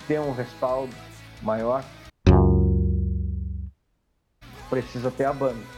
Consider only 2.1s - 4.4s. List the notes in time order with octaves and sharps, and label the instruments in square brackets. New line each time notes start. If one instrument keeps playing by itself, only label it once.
[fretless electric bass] C#2 F#2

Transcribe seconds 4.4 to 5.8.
precisa ter a banda.